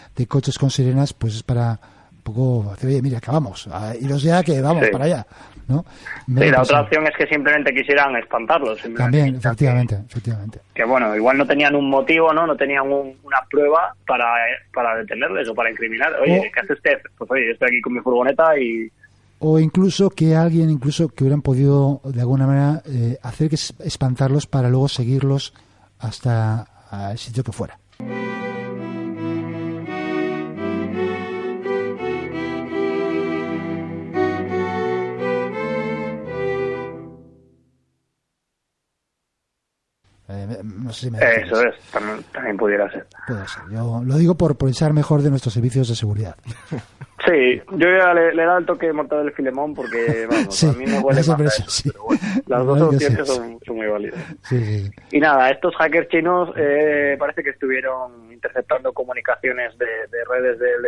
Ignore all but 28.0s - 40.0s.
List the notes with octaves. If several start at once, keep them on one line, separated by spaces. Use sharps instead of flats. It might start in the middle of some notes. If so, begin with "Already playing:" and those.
Already playing: B2 F#3 A3 C4
G4 B4
B2 G3 B3
E4
A2 E3 B3 E4
E4
D#2 D#3 F#3 D#4 F#4
G2 F#3 A3 C4 E4 G4
F#4 A4
A2 G3 B3
G4 B4
E2 C3 E3 B3 F#4 A4
E4 G4
F#2 E3 B3 E4 G4
G2 E3 G3 B3
G2 F#3 B3 D#4 F#4
F#4 A4
B2 F#3 B3
G4 B4
D#2 D#3 A3 A4 C5
E2 C3 E3 G4 B4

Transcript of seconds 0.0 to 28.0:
de coches con sirenas, pues es para un poco oye, mira, acabamos, iros ya que vamos Sí. para allá, ¿no? Sí, la otra opción es que simplemente quisieran espantarlos. simplemente También, efectivamente, efectivamente. Que, bueno, igual no tenían un motivo, ¿no? No tenían un- una prueba para, para detenerles o para incriminar. Oye, O- ¿qué hace usted? Pues oye, yo estoy aquí con mi furgoneta y... o incluso que alguien incluso que hubieran podido de alguna manera eh, hacer que es- espantarlos para luego seguirlos hasta el sitio que fuera